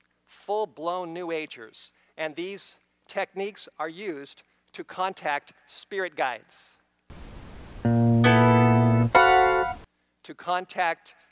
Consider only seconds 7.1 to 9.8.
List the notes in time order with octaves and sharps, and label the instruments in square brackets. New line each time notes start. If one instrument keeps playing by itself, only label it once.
[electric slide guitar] A#2
[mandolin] B3 E4 A4
[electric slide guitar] F#4 A4 C5 [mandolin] F5 F#5 B5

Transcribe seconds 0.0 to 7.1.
full blown New Agers. And these techniques are used to contact spirit guides,